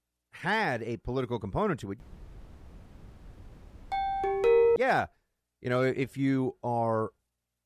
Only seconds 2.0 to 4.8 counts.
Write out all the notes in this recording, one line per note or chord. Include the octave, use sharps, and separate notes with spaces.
G5
G4
A#4